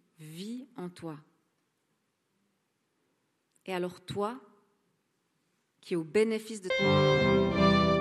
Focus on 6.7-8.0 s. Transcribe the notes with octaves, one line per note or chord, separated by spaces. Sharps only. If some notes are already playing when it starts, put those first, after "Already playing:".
Already playing: C5
G2 D3 G3
E2 C3 G3
E2 C3 E3 G3 D5